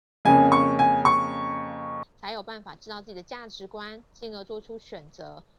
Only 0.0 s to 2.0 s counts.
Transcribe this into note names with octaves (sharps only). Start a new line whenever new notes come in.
F2 C#3 A#3 C#4 G#5
C#6
G#5
C#6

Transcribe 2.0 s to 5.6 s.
才有办法知道自己的价值观，进而做出选择，